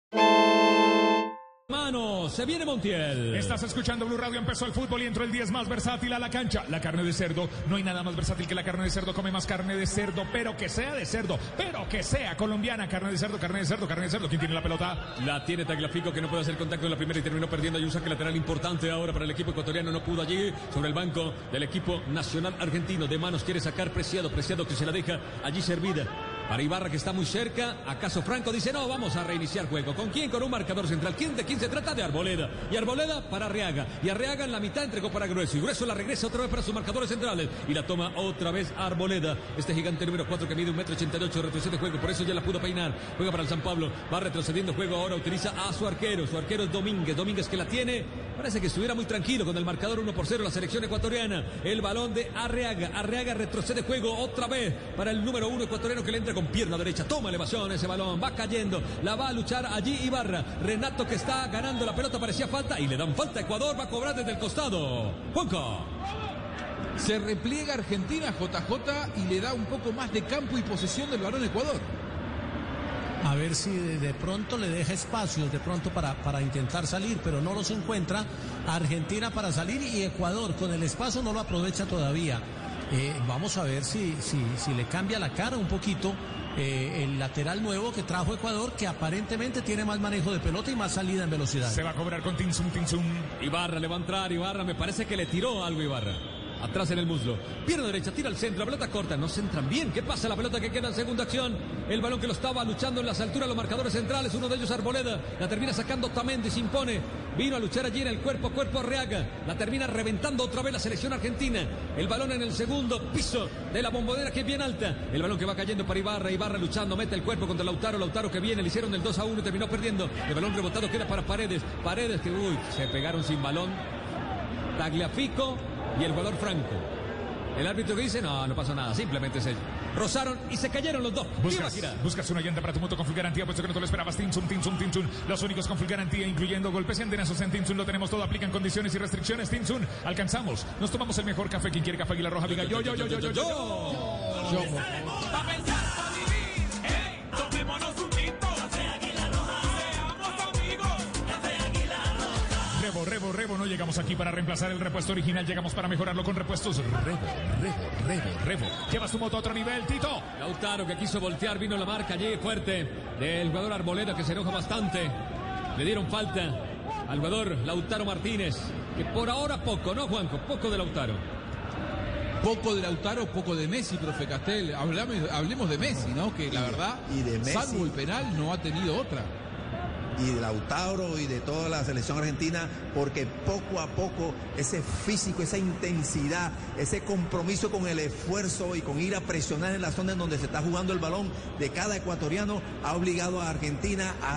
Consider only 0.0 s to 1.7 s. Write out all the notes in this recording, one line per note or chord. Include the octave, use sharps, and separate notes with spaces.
G#3 A3 E4 C5 A5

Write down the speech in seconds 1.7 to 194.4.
mano se viene Montiel. Estás escuchando Blue Radio, empezó el fútbol y entró el 10 más versátil a la cancha. La carne de cerdo, no hay nada más versátil que la carne de cerdo, come más carne de cerdo, pero que sea de cerdo, pero que sea colombiana, carne de cerdo, carne de cerdo, carne de cerdo. ¿Quién tiene la pelota? La tiene Tagliafico que no puede hacer contacto en la primera y terminó perdiendo. Hay un saque lateral importante ahora para el equipo ecuatoriano. No pudo allí sobre el banco del equipo nacional argentino. De manos quiere sacar Preciado. Preciado que se la deja allí servida. Para Ibarra que está muy cerca. ¿Acaso Franco dice no? Vamos a reiniciar juego. ¿Con quién? Con un marcador central. ¿Quién de quién se trata? De Arboleda. Y Arboleda para Arriaga. Y Arriaga en la mitad entregó para Grueso. Y Grueso la regresa otra vez para sus marcadores centrales. Y la toma otra vez Arboleda. Este gigante número 4 que mide un metro ochenta y ocho retrocede juego. Por eso ya la pudo peinar. Juega para el San Pablo. Va retrocediendo juego ahora. Utiliza a su arquero. Su arquero es Domínguez. Domínguez que la tiene. Parece que estuviera muy tranquilo con el marcador 1 por 0 la selección ecuatoriana. El balón de Arreaga. Arreaga retrocede juego otra vez para el número 1 ecuatoriano que le entra con pierna derecha. Toma elevación ese balón. Va cayendo. La va a luchar allí Ibarra. Renato que está ganando la pelota. Parecía falta y le dan falta a Ecuador. Va a cobrar desde el costado. Juanca. Se repliega Argentina JJ y le da un poco más de campo y posesión del balón Ecuador. A ver si de pronto le deja espacios de pronto para, para intentar salir, pero no los encuentra. Argentina para salir y Ecuador con el espacio no lo aprovecha todavía. Eh, vamos a ver si, si, si le cambia la cara un poquito eh, el lateral nuevo que trajo Ecuador, que aparentemente tiene más manejo de pelota y más salida en velocidad. Se va a cobrar con Tinsum, Tinsum. Ibarra le va a entrar. Ibarra me parece que le tiró algo Ibarra. Atrás en el muslo. Pierna derecha, tira al centro, la pelota corta. No centran bien. ¿Qué pasa? La pelota que queda en segunda acción. El balón que lo estaba luchando en las alturas, los marcadores centrales. Uno de ellos Arboleda. La termina sacando Tamendi, se impone. Vino a luchar allí en el cuerpo cuerpo Arreaga. La termina reventando otra vez la selección argentina. El balón en el segundo piso de la bombonera que es bien alta. El balón que va cayendo para Ibarra. Ibarra luchando, mete el cuerpo contra Lautaro. Lautaro que viene, le hicieron el 2 a 1 y terminó perdiendo. El balón rebotado queda para Paredes. Paredes que, uy, se pegaron sin balón. Tagliafico y el jugador Franco. El árbitro que dice, no, no pasó nada, simplemente se rozaron y se cayeron los dos. Buscas, buscas una llanta para tu moto con full garantía, puesto que no te lo esperabas. Tinsum, Tinsum, Tinsum. Los únicos con full garantía, incluyendo golpes y andenazos en Tinsum. Lo tenemos todo, aplican condiciones y restricciones. Tinsum, alcanzamos. Nos tomamos el mejor café. Quien quiere café Aguilar Roja, diga yo, yo, yo, yo, yo, yo. Pa' pensar, Rebo, Rebo, Rebo, no llegamos aquí para reemplazar el repuesto original, llegamos para mejorarlo con repuestos Rebo, Rebo, Rebo, Rebo. Llevas tu moto a otro nivel, Tito. Lautaro que quiso voltear, vino la marca allí fuerte del jugador Arboleda que se enoja bastante. Le dieron falta al jugador Lautaro Martínez, que por ahora poco, ¿no, Juanco? Poco de Lautaro. Poco de Lautaro, poco de Messi, profe Castel. Hablamos, hablemos de Messi, ¿no? Que la verdad, y de Messi. salvo el penal, no ha tenido otra. Y de Lautaro y de toda la selección argentina, porque poco a poco ese físico, esa intensidad, ese compromiso con el esfuerzo y con ir a presionar en la zona en donde se está jugando el balón de cada ecuatoriano ha obligado a Argentina a,